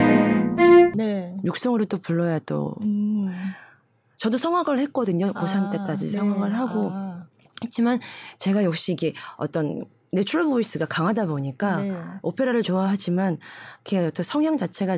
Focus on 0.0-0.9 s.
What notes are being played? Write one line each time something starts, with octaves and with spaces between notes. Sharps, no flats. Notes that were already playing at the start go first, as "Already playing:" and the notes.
Already playing: A#2 F3 G#3 B3 D#4
F4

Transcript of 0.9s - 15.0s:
네. 육성으로 또 불러야 또 음. 저도 성악을 했거든요. 고3 아, 때까지 네. 성악을 하고 아, 했지만 제가 역시 이게 어떤 natural voice가 강하다 보니까 네. 오페라를 좋아하지만 그게 어떤 성향 자체가